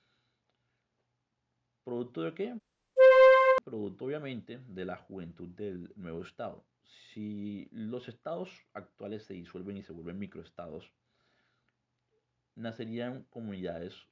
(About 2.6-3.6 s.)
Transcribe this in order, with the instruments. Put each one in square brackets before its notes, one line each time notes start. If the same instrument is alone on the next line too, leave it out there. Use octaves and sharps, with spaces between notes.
[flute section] C5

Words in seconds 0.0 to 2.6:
¿Producto de qué?